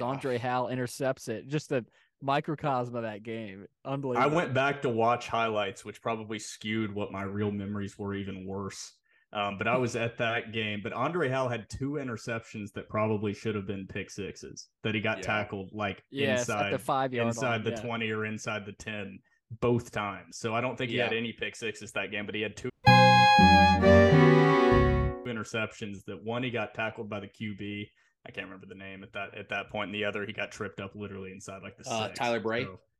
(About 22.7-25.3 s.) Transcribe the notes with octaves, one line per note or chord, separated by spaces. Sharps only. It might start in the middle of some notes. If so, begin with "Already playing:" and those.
B2 F#3 C5 G#5
F2 F#3 G3 D4
F#2 A#3 G4 D5
D#3 B3 C#4 F#4
G#1 C#2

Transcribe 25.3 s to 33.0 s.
interceptions that one he got tackled by the QB. I can't remember the name at that at that point, and the other he got tripped up literally inside like the Uh, six. Tyler Bray? So-